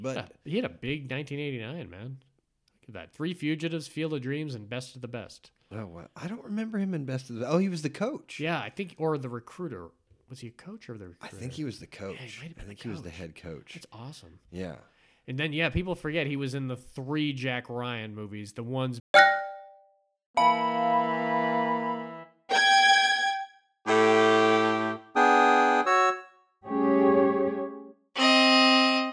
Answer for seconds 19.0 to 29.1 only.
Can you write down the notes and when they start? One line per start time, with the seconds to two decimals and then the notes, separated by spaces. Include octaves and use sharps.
19.14 D5 G5 F6 F#6 A#6
20.37 E3 A#3 F5 B5
22.50 G5 G#6
23.88 A2 A3 G4
25.16 B3 D4 G#4 G5 D#6
25.86 F#4 C#5 E6
26.66 G3 A3 C#4 G4 G#4 C#5
28.15 C4 D#5